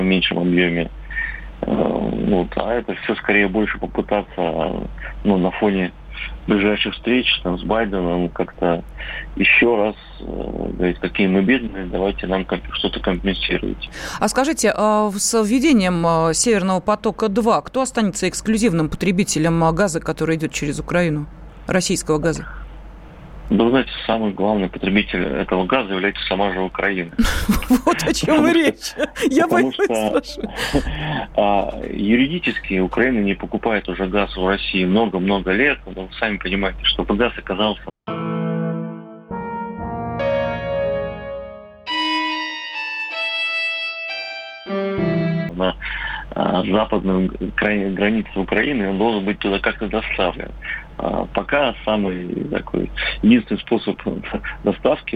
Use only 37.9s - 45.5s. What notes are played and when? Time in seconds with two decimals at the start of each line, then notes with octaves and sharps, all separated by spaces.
38.08 E3 A3
39.31 F#3 G#3 A3 A#4
39.78 A#1 E2 G#2 A#3
40.19 C#5 D#5
40.72 G#3
41.87 D#4 B5
42.30 A#5
42.73 A5
43.11 E5
44.08 G5
44.66 G3
44.98 E3 F3 G3 E4